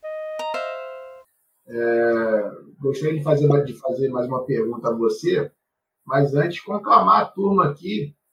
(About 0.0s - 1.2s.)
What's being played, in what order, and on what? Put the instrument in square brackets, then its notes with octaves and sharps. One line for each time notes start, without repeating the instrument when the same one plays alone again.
[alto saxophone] D#5
[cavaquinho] A#5
C5 E5 F5